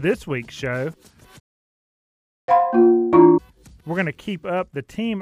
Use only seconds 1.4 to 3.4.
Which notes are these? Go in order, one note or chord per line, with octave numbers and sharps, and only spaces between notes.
C5 F5 F#5 B5 C6
A#3 F4
E3 D4 E4 F4 A#5 C#6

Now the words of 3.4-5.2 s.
We're going to keep up the team